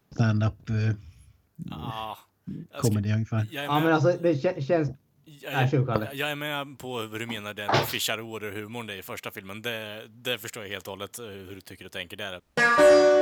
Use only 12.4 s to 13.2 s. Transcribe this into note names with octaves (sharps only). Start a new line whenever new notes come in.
A#3
D4 F#4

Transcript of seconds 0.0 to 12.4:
Stand-up uh, Ja. Jag comedy ungefär. Ja, men alltså det kä- känns... jag, Nej, är, jag är med på hur du menar den Fisher Order-humorn det är i första filmen. Det, det förstår jag helt och hållet eh, hur du tycker och tänker där.